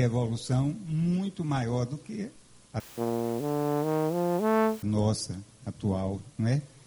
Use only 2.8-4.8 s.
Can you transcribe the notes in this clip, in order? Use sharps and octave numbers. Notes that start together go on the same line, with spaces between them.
A#2
D3
D#3
F3
A3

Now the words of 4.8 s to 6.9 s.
nossa atual, não é?